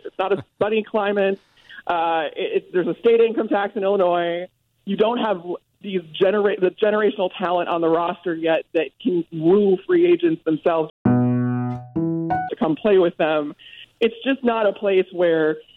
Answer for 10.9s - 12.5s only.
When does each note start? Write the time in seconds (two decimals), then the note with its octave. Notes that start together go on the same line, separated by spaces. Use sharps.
11.05 B2
11.96 E3
12.30 F#5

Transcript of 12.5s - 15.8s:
to come play with them. It's just not a place where